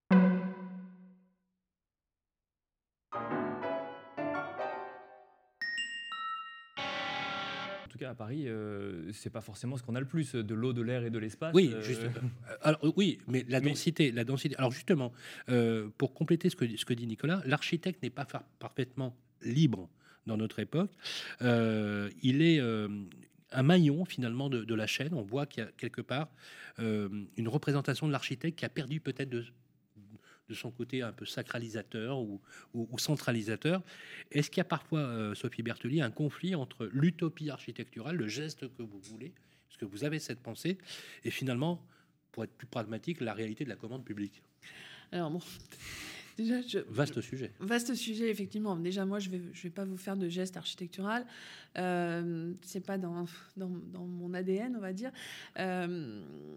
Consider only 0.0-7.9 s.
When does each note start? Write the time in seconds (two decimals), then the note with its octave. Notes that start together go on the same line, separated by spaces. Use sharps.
0.11 F#3 B4
3.12 D2 A#2 D5 C6 D#6
3.30 G#1 A2 D3 B3 F#4
3.62 C#4 B4 E5 G#5 B5
4.17 D3 D4 E4 F5
4.34 F#5 C#6 F6
4.57 G4 C5 D#5 F#5 G5 A5
5.61 A#6
5.78 F7
6.12 E6
6.78 G3 C#4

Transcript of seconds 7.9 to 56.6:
tout cas à Paris, euh, c'est pas forcément ce qu'on a le plus de l'eau, de l'air et de l'espace. Oui, euh. alors oui, mais la densité, la densité. Alors justement, euh, pour compléter ce que, ce que dit Nicolas, l'architecte n'est pas parfaitement libre dans notre époque. il est un maillon finalement de, la chaîne. On voit qu'il y a quelque part une représentation de l'architecte qui a perdu peut-être de de son côté un peu sacralisateur ou, centralisateur. Est-ce qu'il y a parfois, euh, Sophie Bertoli, un conflit entre l'utopie architecturale, le geste que vous voulez, parce que vous avez cette pensée, et finalement, pour être plus pragmatique, la réalité de la commande publique? Alors bon. Déjà, vaste sujet. Vaste sujet, effectivement. Déjà, moi, je vais, je vais pas vous faire de geste architectural. Euh, c'est pas dans, dans, dans, mon ADN, on va dire. Euh,